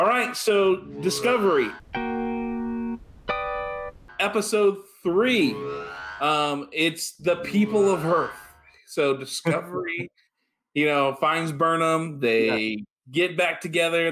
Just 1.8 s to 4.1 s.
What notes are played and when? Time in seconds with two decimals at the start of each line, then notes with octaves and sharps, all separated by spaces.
1.95 A#3 F#4 A#4 G5
3.29 B4 D5 G5 D#6